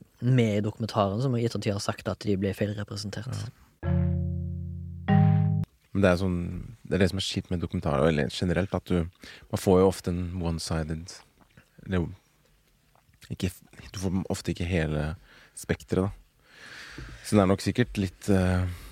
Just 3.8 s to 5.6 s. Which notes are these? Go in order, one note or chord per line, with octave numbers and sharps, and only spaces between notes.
F2 C#3 F3
G#2 D#3 G3